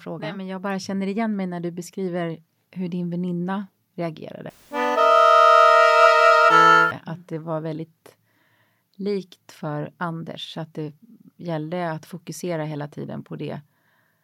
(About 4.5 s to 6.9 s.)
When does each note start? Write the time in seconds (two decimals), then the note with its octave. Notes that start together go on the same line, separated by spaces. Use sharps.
4.73 B3 D4
4.97 A#4 D#5 E5
6.50 E3 A4 F6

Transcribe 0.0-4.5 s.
fråga. Nej, men jag bara känner igen mig när du beskriver hur din väninna reagerade.